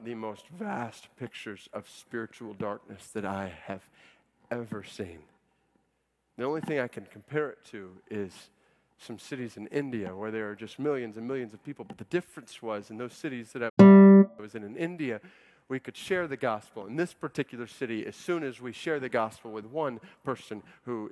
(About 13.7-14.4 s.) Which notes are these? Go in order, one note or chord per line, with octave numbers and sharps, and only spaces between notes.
G3